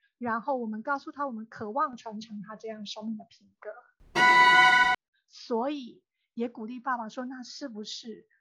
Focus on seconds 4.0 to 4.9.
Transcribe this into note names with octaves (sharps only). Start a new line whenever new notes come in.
F#5 B5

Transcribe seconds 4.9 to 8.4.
所以也鼓励爸爸说，那是不是